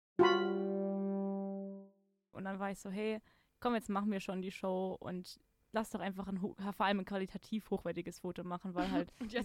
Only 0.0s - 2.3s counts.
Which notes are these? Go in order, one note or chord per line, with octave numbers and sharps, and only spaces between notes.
G3 F4 F#4 B5